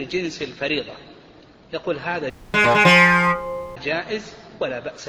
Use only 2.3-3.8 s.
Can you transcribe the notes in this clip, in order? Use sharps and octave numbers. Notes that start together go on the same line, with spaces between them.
G#3
A#2
G#3
F3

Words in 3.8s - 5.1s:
جائز ولا بأس